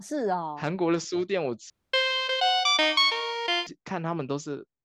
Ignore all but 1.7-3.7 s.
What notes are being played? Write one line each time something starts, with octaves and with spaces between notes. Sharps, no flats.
C5
C5
F#5
D6
D#4
C#6
A#4
F4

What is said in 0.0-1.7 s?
是啊、哦，韩国的书店我